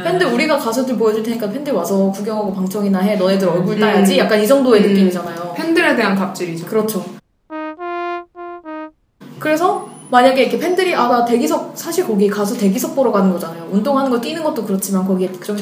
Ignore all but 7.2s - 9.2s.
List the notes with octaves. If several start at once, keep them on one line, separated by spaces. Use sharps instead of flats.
D#4
F4
F4
D#4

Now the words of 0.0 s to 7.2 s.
팬들 우리가 가수들 보여줄 테니까 팬들 와서 구경하고 방청이나 해. 너네들 얼굴 음. 따야지. 약간 이 정도의 음. 느낌이잖아요. 팬들에 대한 갑질이죠. 그렇죠.